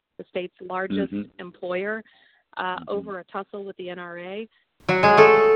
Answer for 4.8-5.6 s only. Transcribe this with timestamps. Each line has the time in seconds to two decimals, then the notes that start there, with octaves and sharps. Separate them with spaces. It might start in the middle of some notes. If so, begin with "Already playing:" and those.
4.88 F#3 F#4
5.03 G#3 G#4
5.17 A3 A4